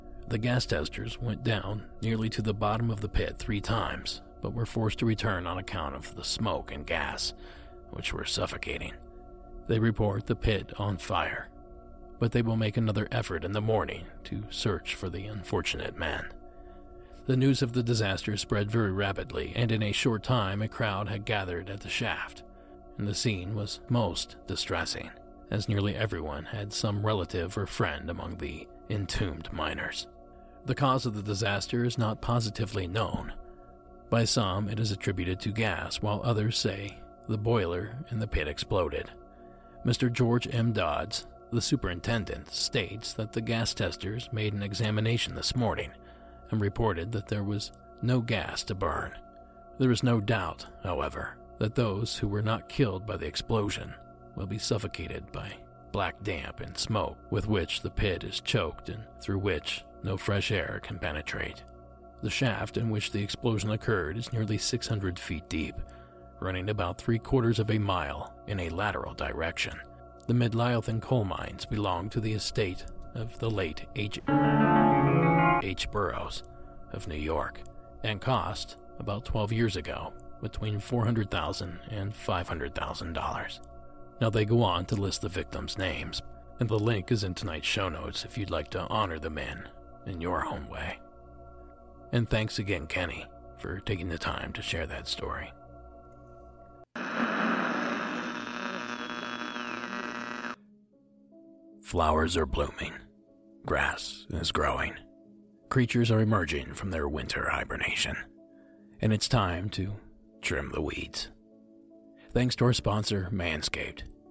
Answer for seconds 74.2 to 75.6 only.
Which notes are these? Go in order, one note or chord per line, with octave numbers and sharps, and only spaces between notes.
D3 C#4
A3
F3 A3
C#4
C#3
E3
C#4
F4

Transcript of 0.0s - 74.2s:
The gas testers went down nearly to the bottom of the pit three times, but were forced to return on account of the smoke and gas, which were suffocating. They report the pit on fire, but they will make another effort in the morning to search for the unfortunate man. The news of the disaster spread very rapidly, and in a short time a crowd had gathered at the shaft, and the scene was most distressing, as nearly everyone had some relative or friend among the entombed miners. The cause of the disaster is not positively known. By some, it is attributed to gas, while others say the boiler in the pit exploded. Mr. George M. Dodds, the superintendent, states that the gas testers made an examination this morning and reported that there was no gas to burn. There is no doubt, however, that those who were not killed by the explosion will be suffocated by black damp and smoke with which the pit is choked and through which no fresh air can penetrate. The shaft in which the explosion occurred is nearly 600 feet deep, running about three quarters of a mile in a lateral direction. The Midlothian coal mines belong to the estate of the late H.